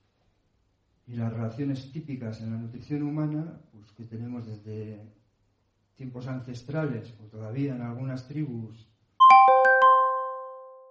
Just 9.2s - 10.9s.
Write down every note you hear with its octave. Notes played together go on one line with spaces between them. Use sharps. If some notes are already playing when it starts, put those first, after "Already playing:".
Already playing: C6
G5
C5
G6
C6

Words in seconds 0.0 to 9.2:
Y las relaciones típicas en la nutrición humana, pues que tenemos desde tiempos ancestrales o todavía en algunas tribus,